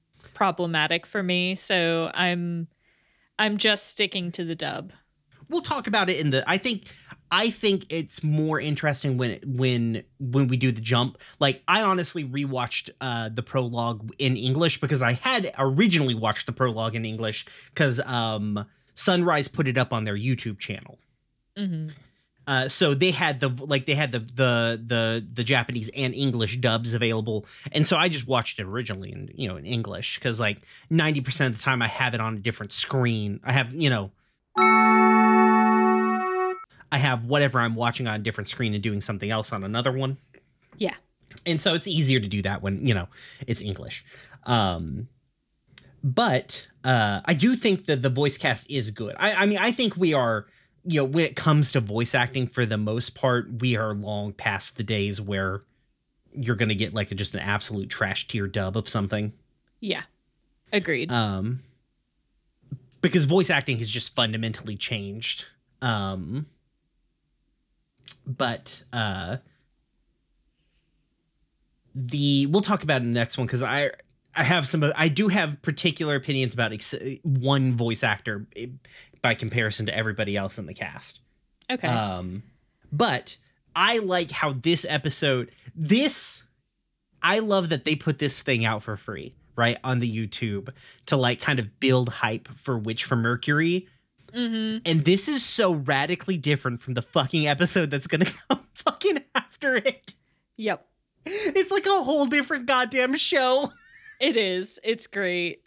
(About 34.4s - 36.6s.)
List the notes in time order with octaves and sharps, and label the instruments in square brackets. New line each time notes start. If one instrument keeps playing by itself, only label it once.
[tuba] A3 [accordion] F#4 [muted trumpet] A5 [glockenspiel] E6 C#7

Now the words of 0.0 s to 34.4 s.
problematic for me. So I'm I'm just sticking to the dub. We'll talk about it in the. I think. I think it's more interesting when when when we do the jump. Like I honestly rewatched uh, the prologue in English because I had originally watched the prologue in English because um, Sunrise put it up on their YouTube channel. Uh, so they had the like they had the the the the Japanese and English dubs available, and so I just watched it originally in you know in English because like ninety percent of the time I have it on a different screen. I have you know